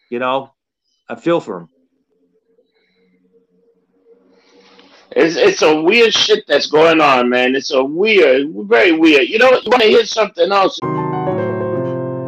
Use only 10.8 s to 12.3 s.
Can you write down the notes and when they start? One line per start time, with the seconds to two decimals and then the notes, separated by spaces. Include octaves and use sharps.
10.82 C3 D#3 F#3 C6
10.97 A5
11.13 F#5
11.27 A2 F#3 C#5
11.38 C5
11.50 C5
11.61 C5
11.72 C3 F3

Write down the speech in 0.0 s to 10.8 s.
You know, I feel for them. It's it's a weird shit that's going on, man. It's a weird, very weird. You know, you want to hear something else?